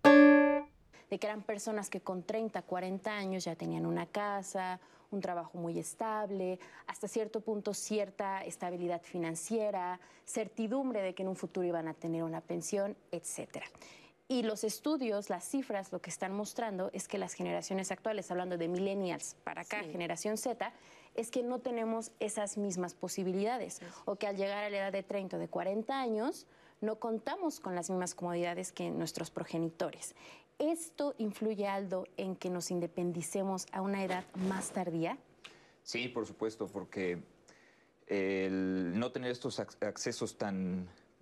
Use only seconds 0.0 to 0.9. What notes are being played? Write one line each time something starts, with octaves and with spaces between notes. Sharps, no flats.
D4 C#5